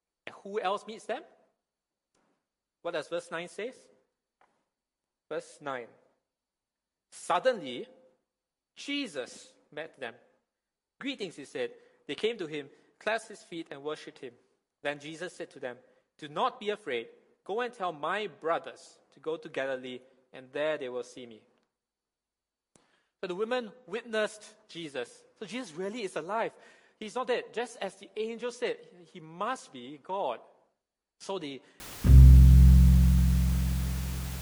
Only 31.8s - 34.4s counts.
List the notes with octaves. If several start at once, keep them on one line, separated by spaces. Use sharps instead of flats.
C2 F3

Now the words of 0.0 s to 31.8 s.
And who else meets them? What does verse 9 say? Verse 9. Suddenly, Jesus met them. Greetings, he said. They came to him, clasped his feet, and worshipped him. Then Jesus said to them, Do not be afraid. Go and tell my brothers to go to Galilee, and there they will see me. So the women witnessed Jesus. So Jesus really is alive. He's not dead. Just as the angel said, he must be God. So they